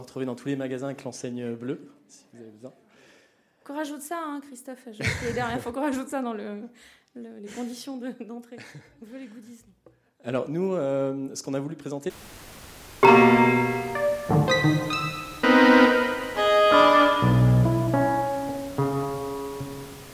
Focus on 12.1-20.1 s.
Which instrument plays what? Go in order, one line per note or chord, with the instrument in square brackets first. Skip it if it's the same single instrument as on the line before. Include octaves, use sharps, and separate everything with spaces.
[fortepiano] B2 A#3 [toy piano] G4 A#5
[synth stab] D5
D#2 A2 D3 D#3
C5 D#6 B6
D#3
D#6 E6
[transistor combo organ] B3 C4 D#4 A#4 B4
[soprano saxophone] G#4 [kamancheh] D#5
[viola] D4 [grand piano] B5 F6
[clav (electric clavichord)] B1
E4
C#4
C#3